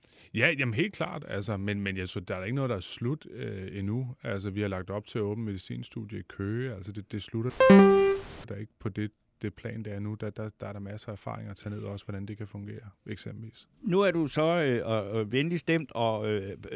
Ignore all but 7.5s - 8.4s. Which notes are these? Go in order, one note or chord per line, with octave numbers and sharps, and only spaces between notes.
C5
G3
G4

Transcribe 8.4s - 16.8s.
da ikke på det, det plan, der er nu. Der, der, der er der masser af erfaring at tage ned også, hvordan det kan fungere, eksempelvis. Nu er du så øh, øh, venlig stemt og, øh,